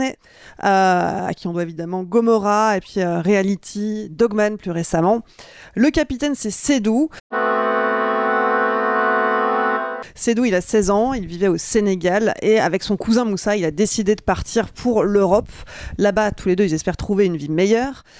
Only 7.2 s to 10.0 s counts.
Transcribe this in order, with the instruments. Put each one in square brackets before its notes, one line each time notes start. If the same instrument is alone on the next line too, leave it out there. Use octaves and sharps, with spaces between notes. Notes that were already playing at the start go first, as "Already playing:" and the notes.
[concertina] A3 B3 C4 F#4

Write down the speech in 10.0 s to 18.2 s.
Sédou il a 16 ans, il vivait au Sénégal et avec son cousin Moussa il a décidé de partir pour l'Europe. Là-bas tous les deux ils espèrent trouver une vie meilleure.